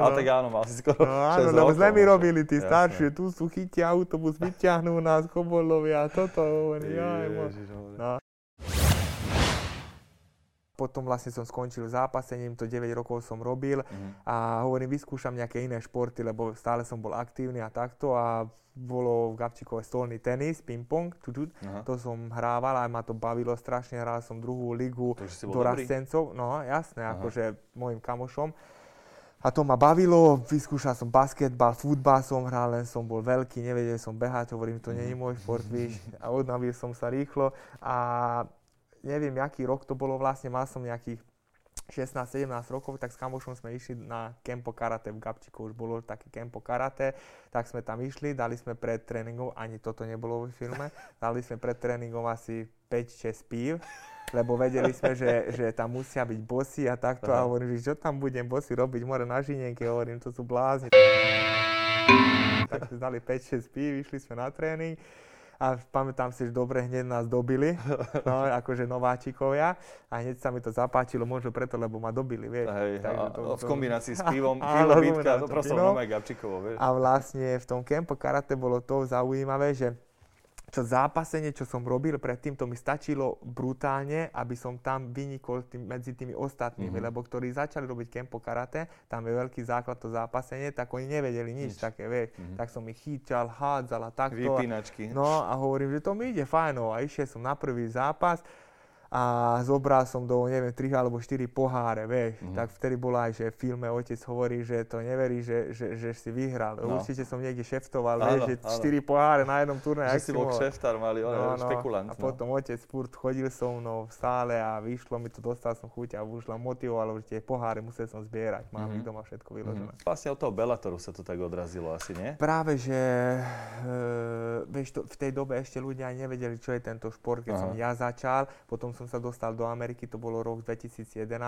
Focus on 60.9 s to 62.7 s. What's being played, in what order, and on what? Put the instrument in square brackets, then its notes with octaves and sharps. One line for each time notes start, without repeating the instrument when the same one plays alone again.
[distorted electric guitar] E4 C#5 [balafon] C5
[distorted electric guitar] G#2 A3 [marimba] B3 C4 G4